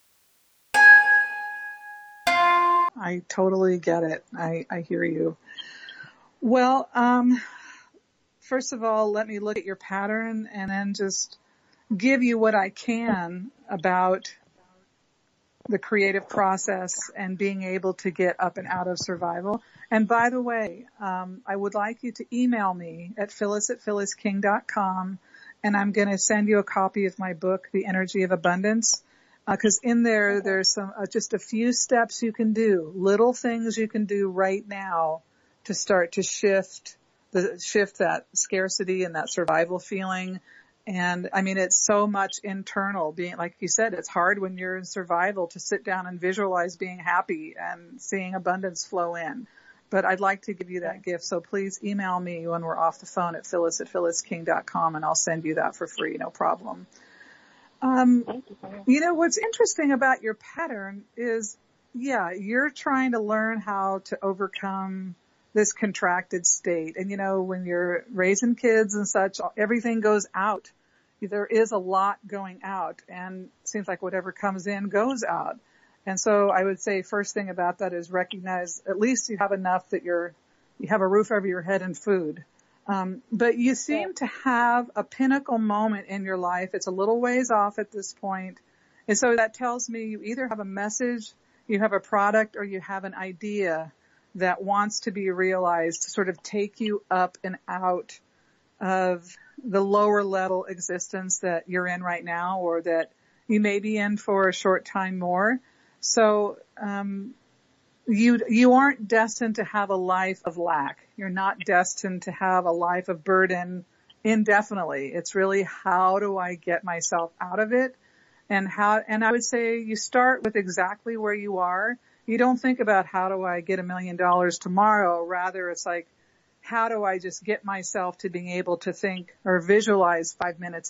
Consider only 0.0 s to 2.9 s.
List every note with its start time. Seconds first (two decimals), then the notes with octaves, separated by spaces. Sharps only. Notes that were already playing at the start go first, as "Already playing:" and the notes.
0.74 G#5
2.27 F4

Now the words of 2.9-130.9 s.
I totally get it. I, I hear you. Well, um, first of all, let me look at your pattern and then just give you what I can about the creative process and being able to get up and out of survival. And by the way, um, I would like you to email me at phyllis at phyllisking.com and I'm going to send you a copy of my book, The Energy of Abundance, because uh, in there there's some uh, just a few steps you can do, little things you can do right now to start to shift the shift that scarcity and that survival feeling. And I mean, it's so much internal being, like you said, it's hard when you're in survival to sit down and visualize being happy and seeing abundance flow in. but I'd like to give you that gift. So please email me when we're off the phone at phyllis at phyllisking.com and I'll send you that for free, no problem. Um, you know, what's interesting about your pattern is, yeah, you're trying to learn how to overcome this contracted state. And you know, when you're raising kids and such, everything goes out. There is a lot going out and seems like whatever comes in goes out. And so I would say first thing about that is recognize at least you have enough that you're, you have a roof over your head and food. Um, but you seem to have a pinnacle moment in your life. It's a little ways off at this point. And so that tells me you either have a message, you have a product, or you have an idea that wants to be realized to sort of take you up and out of the lower level existence that you're in right now or that you may be in for a short time more. So, um, you, you aren't destined to have a life of lack. You're not destined to have a life of burden indefinitely. It's really how do I get myself out of it? And how, and I would say you start with exactly where you are. You don't think about how do I get a million dollars tomorrow. Rather it's like, how do I just get myself to being able to think or visualize five minutes